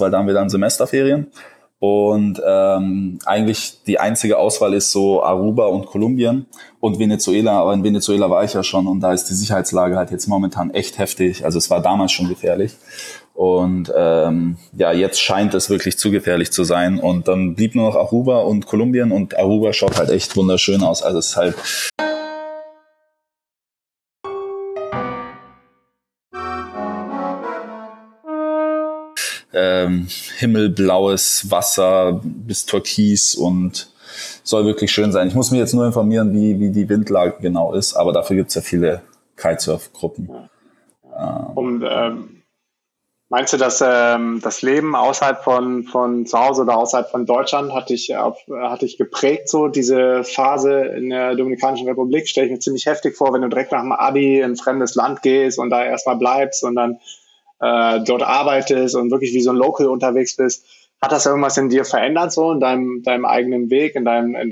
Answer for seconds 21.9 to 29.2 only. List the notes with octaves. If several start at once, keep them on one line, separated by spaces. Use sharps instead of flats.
D#4
G4 C#6
D#5
C2 B3 D6
E2 F#4 D6 E6 G6
F#2 F3 G#3 F#4
F#3 A3 C4 C#4
A3 A#3 E4 A#4 B4
A3
D#4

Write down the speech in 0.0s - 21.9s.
weil da haben wir dann Semesterferien. Und ähm, eigentlich die einzige Auswahl ist so Aruba und Kolumbien und Venezuela. Aber in Venezuela war ich ja schon und da ist die Sicherheitslage halt jetzt momentan echt heftig. Also es war damals schon gefährlich. Und ähm, ja, jetzt scheint es wirklich zu gefährlich zu sein. Und dann blieb nur noch Aruba und Kolumbien und Aruba schaut halt echt wunderschön aus. Also es ist halt